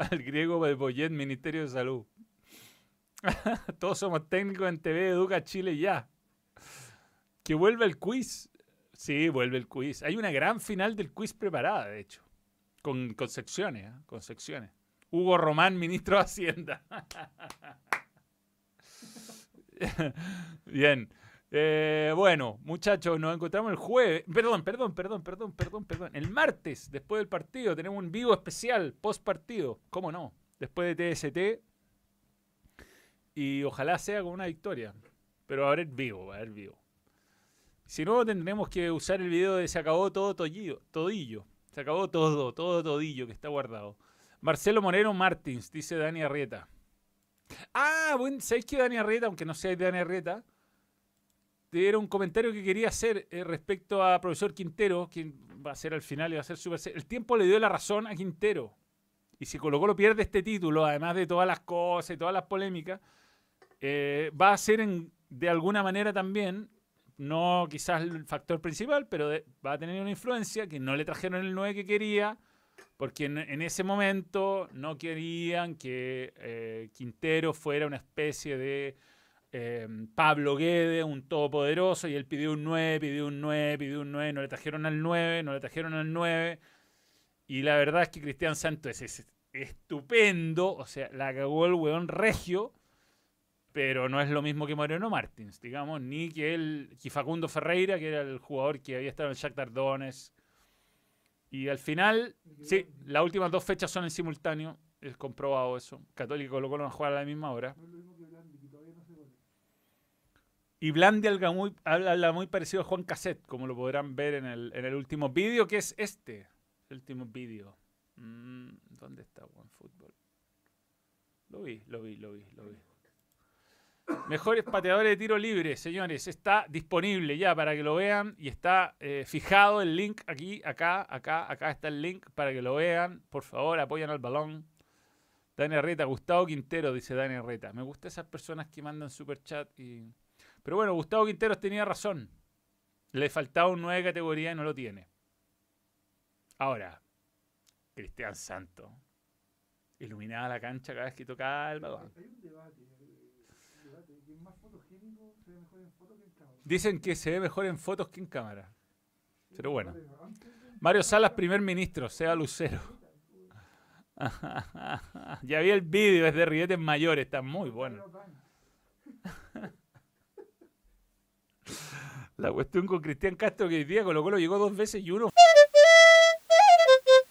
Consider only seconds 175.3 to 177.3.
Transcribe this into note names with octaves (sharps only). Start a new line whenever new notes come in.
F5
E5
D5
D5
E5
E5
G#5
F5
E5
C5
C5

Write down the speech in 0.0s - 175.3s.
Al griego de Boyet, Ministerio de Salud. Todos somos técnicos en TV Educa Chile ya. Que vuelva el quiz. Sí, vuelve el quiz. Hay una gran final del quiz preparada, de hecho. Con, con secciones, ¿eh? con secciones. Hugo Román, ministro de Hacienda. Bien. Eh, bueno, muchachos, nos encontramos el jueves. Perdón, perdón, perdón, perdón, perdón, perdón. El martes, después del partido, tenemos un vivo especial, post partido. ¿Cómo no? Después de TST. Y ojalá sea con una victoria. Pero va a haber vivo, va a haber vivo. Si no, tendremos que usar el video de se acabó todo todillo. todillo. Se acabó todo, todo todillo que está guardado. Marcelo Moreno Martins, dice Dani Arrieta. Ah, bueno, ¿sabéis que Dani Arrieta, aunque no sea Dani Arrieta, era un comentario que quería hacer eh, respecto a profesor Quintero, quien va a ser al final y va a ser súper... El tiempo le dio la razón a Quintero. Y si Colo Colo pierde este título, además de todas las cosas y todas las polémicas, eh, va a ser de alguna manera también, no quizás el factor principal, pero va a tener una influencia que no le trajeron el 9 que quería, porque en, ese momento no querían que eh, Quintero fuera una especie de eh, Pablo Guede, un todopoderoso, y él pidió un 9, pidió un 9, pidió un 9, no le trajeron al 9, no le trajeron al 9. Y la verdad es que Cristian Santos es, es estupendo, o sea, la cagó el weón regio, pero no es lo mismo que Moreno Martins, digamos, ni que el que Facundo Ferreira, que era el jugador que había estado en Shakhtar Donetsk, Y al final, sí, las últimas dos fechas son en simultáneo. Es comprobado eso. Católico y Colo van a jugar a la misma hora. Y Blandi habla muy, habla muy parecido a Juan Cassette, como lo podrán ver en el, en el último vídeo, que es este. El último vídeo. Mm, ¿Dónde está One Football? Lo vi, lo vi, lo vi, lo vi. Mejores pateadores de tiro libre, señores. Está disponible ya para que lo vean y está eh, fijado el link aquí, acá, acá, acá está el link para que lo vean. Por favor, apoyan al balón. Dani Reta, Gustavo Quintero, dice Dani Reta. Me gustan esas personas que mandan super chat y. Pero bueno, Gustavo Quinteros tenía razón. Le faltaba un 9 de categoría y no lo tiene. Ahora, Cristian Santo. Iluminaba la cancha cada vez que tocaba el balón. Hay un debate. eh, un debate. Que es más fotogénico, se ve mejor en foto que en cámara. Dicen que se ve mejor en fotos que en cámara. Pero bueno. Mario Salas, primer ministro, sea Lucero. ya vi el vídeo, es de Rietes Mayores, está muy bueno. La cuestión con Cristian Castro que hoy día Colo Colo llegó dos veces y uno